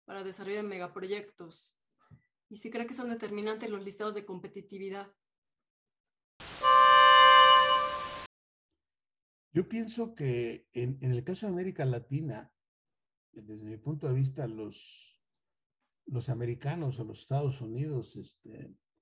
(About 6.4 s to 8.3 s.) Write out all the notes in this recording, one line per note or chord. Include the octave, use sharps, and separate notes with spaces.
C5 D5